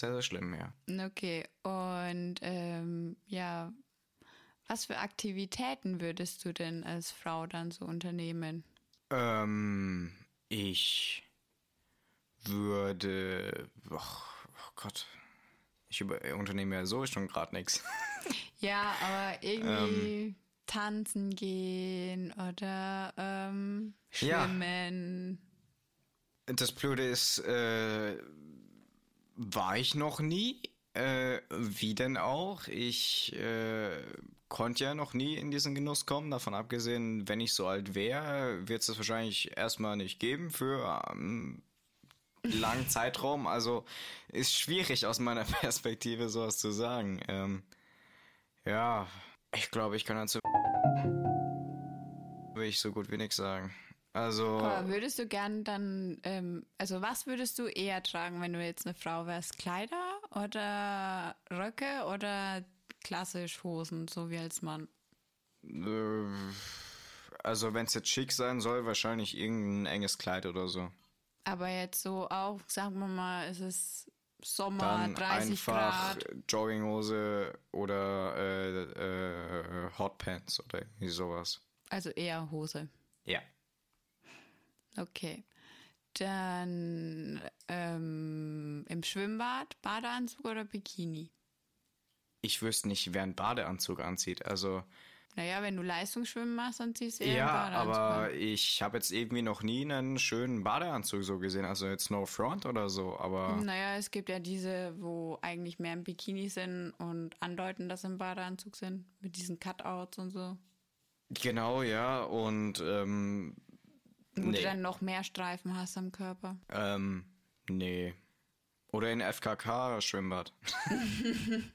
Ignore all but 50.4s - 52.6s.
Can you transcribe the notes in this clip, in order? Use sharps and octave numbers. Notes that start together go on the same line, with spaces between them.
A5
G#5
G5
F#5
C#3 F5
F3
F3 F#5